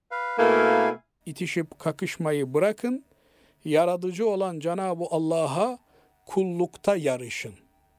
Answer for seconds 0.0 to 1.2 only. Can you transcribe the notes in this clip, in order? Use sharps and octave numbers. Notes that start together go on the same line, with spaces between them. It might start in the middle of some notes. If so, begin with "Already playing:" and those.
B4 F5
B2 A3 A#3 E4 F5 G#5